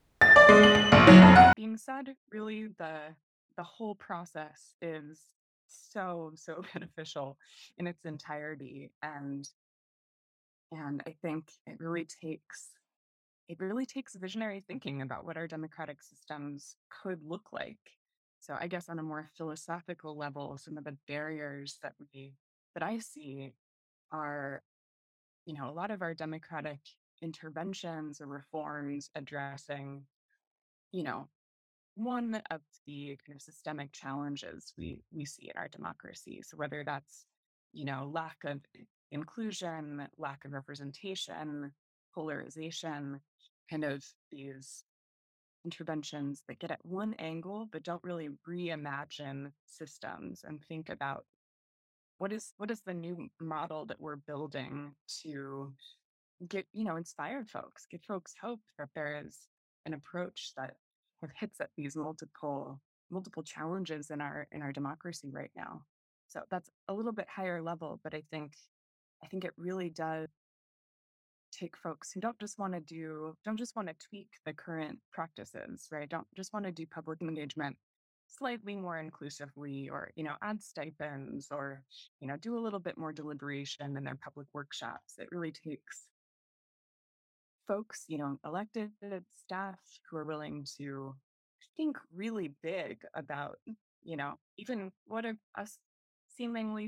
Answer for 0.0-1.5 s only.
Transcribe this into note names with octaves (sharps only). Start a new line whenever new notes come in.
A6
D5
G#3
F#7
F#7
A#1
F#3
F2
F#5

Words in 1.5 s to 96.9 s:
being said, really the the whole process is so so beneficial in its entirety and and i think it really takes it really takes visionary thinking about what our democratic systems could look like. So I guess on a more philosophical level, some of the barriers that we that I see are, you know, a lot of our democratic interventions or reforms addressing, you know, one of the kind of systemic challenges we we see in our democracy. So whether that's, you know, lack of inclusion, lack of representation, polarization, kind of these interventions that get at one angle but don't really reimagine systems and think about what is what is the new model that we're building to get you know inspire folks give folks hope that there is an approach that hits at these multiple multiple challenges in our in our democracy right now. So that's a little bit higher level but i think i think it really does take folks who don't just want to do, don't just want to tweak the current practices, right? Don't just want to do public engagement slightly more inclusively or, you know, add stipends or, you know, do a little bit more deliberation in their public workshops. It really takes folks, you know, elected staff who are willing to think really big about, you know, even what a, a seemingly